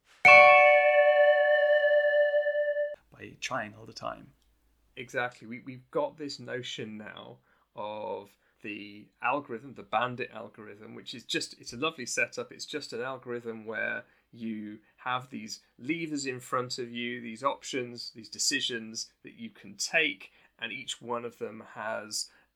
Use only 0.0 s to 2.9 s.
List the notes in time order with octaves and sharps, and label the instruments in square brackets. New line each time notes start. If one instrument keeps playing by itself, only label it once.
[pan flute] D5 [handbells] F#5 C#6 [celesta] C#7 D7 E7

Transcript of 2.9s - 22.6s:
by trying all the time. Exactly. We, we've got this notion now of the algorithm, the bandit algorithm, which is just, it's a lovely setup. It's just an algorithm where you have these levers in front of you, these options, these decisions that you can take, and each one of them has